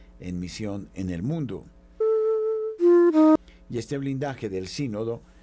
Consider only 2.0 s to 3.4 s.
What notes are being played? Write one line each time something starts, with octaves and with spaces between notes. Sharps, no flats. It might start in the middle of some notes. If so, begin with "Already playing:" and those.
Already playing: A4
F4
D#4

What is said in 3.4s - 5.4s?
Y este blindaje del sínodo,